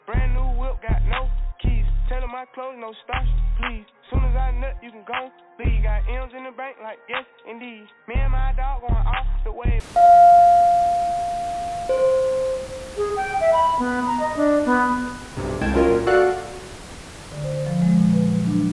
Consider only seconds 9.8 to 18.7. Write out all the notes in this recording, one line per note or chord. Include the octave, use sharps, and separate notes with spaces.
F5
C5
G#4
G5
E5
B5
B3
A#5
D#5
D4
B3
B1 G2 C3
C2 G#3 G5 A5 G#6
F#3 C#4 F4 A#4 D#5
A#2
F#4 A4 D5 F5 F#5 F#6
D3
C5
F3
G#3
A#2
B4
F#3
D4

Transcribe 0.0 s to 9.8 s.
Brand new whip, got no keys. Tell her my clothes, no starch, please. Soon as I nut, you can go leave. Got M's in the bank, like yes, indeed. Me and my dog going off the way.